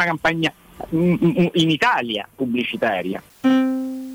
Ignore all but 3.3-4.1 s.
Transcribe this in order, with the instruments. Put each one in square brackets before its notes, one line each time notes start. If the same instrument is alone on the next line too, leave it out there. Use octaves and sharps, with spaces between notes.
[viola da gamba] C4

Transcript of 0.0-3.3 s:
campagna mm, mm, in Italia pubblicitaria.